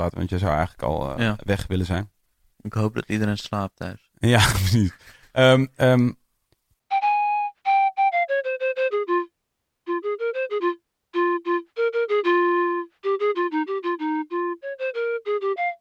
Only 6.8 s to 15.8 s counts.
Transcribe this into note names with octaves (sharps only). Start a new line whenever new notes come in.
G5
G#5
G5
G5
F5
C#5
C5
C5
C5
G#4
F4
F4
G#4
A#4
C5
G#4
F4
F4
F4
A#4
A#4
G#4
F4
G4
G#4
F4
D#4
G4
F4
D#4
F4
C#5
C5
A#4
G#4
G4
F5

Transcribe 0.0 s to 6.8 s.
laten, want je zou eigenlijk al eh, Ja. weg willen zijn. Ik hoop dat iedereen slaapt thuis. Ja, precies. Ehm, ehm,